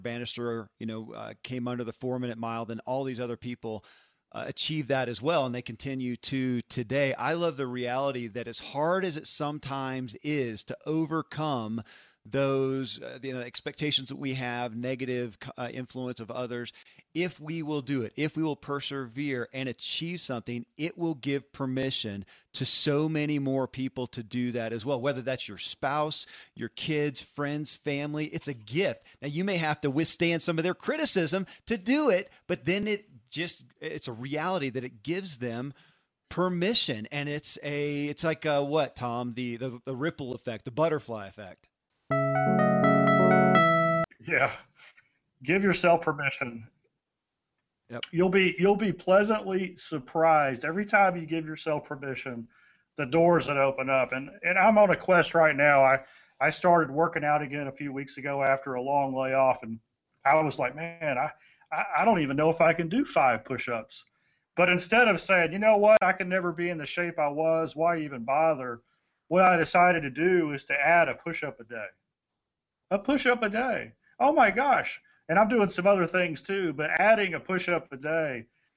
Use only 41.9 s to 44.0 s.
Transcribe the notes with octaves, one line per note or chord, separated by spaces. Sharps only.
C#3 E5
F#5
F#3 A3
D#5
C#3 E5
E5
F#3 A3
F#5
E3 E5